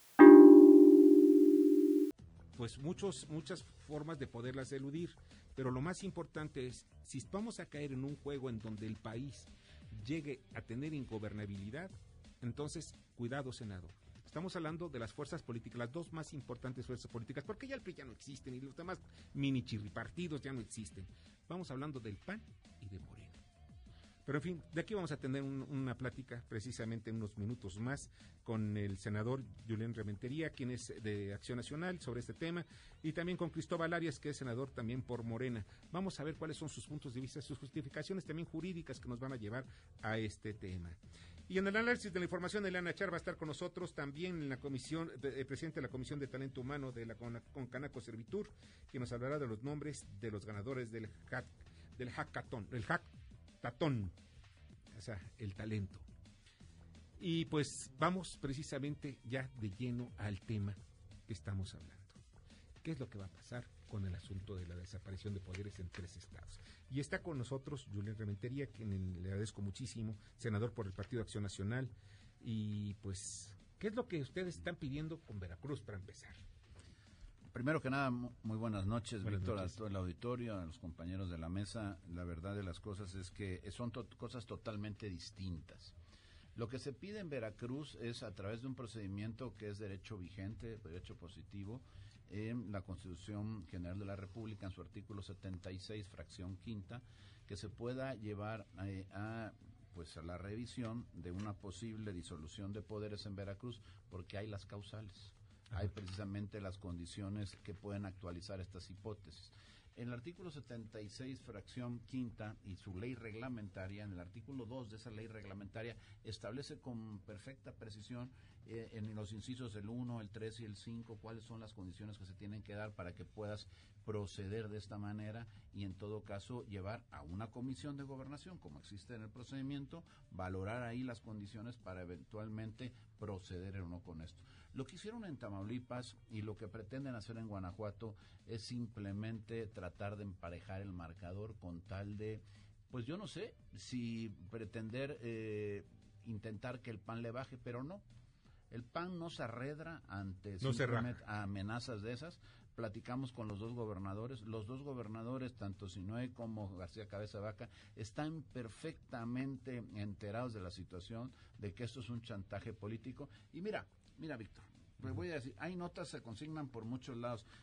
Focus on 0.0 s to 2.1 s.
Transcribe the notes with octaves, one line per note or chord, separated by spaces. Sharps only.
D4 D#4 F4 G4